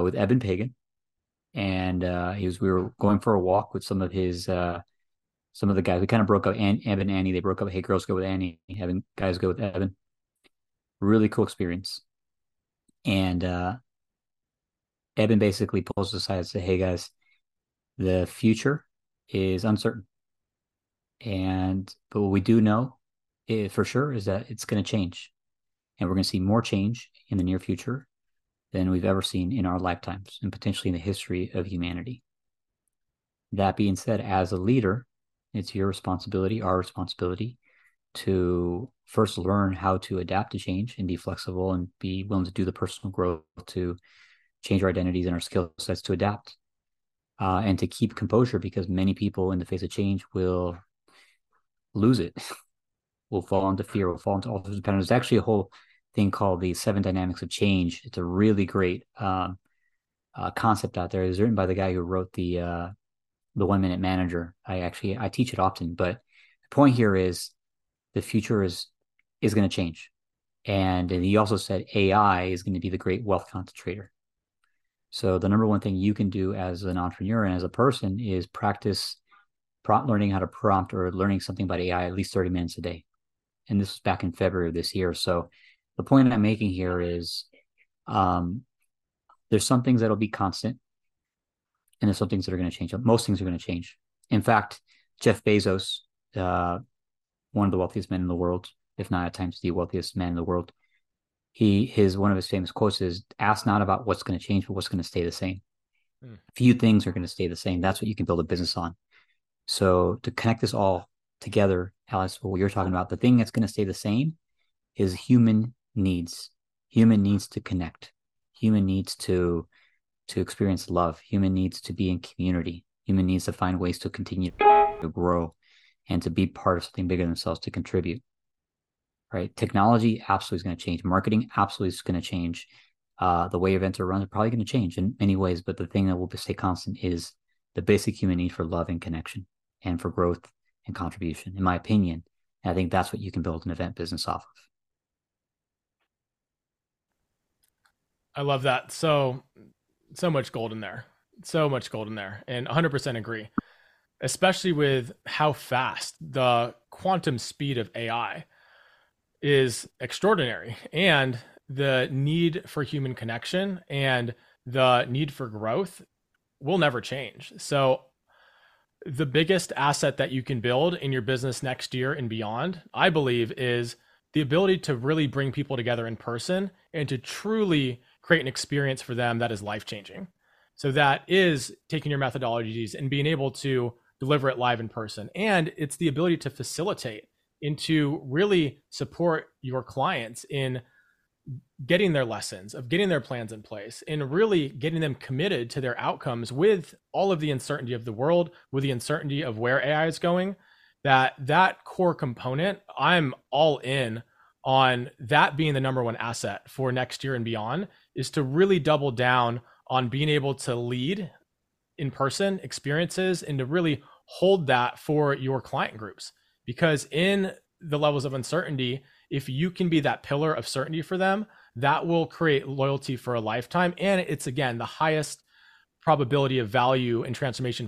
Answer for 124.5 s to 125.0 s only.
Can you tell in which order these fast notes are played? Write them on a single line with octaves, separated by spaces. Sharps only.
G#4 G#5 E5